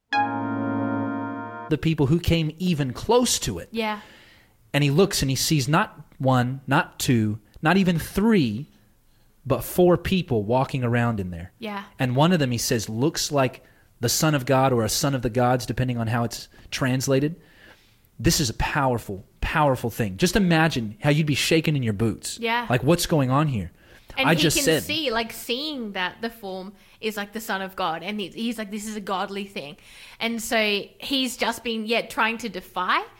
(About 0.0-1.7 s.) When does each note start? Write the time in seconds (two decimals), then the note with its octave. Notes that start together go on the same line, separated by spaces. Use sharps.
0.13 A2 A#3 C#4 D#4 F4 A#4 G#5